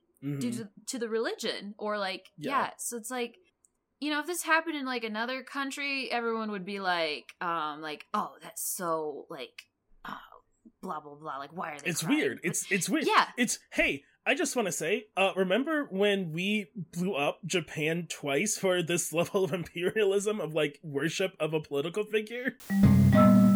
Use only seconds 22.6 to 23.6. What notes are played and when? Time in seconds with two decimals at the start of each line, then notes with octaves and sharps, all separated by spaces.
22.70 G3
22.83 F#2 C3 G#3
23.13 A#2 G3 B3 D#5 E6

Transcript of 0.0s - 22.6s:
Mhm. due to, to the religion, or like, Yeah. yeah. So it's like, you know, if this happened in like another country, everyone would be like, um, like, oh, that's so like, oh, blah blah blah. Like, why are they? It's crying? weird. It's it's weird. yeah, It's hey, I just want to say, uh, remember when we blew up Japan twice for this level of imperialism of like worship of a political figure?